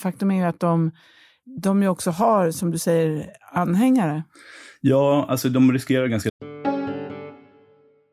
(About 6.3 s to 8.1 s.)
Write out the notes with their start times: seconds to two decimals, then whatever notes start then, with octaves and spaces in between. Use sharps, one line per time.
6.41 D3
6.64 G3 C#4
6.87 D3
7.10 D3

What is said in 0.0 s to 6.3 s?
faktum är ju att de, de ju också har, som du säger, anhängare. Ja, alltså de riskerar ganska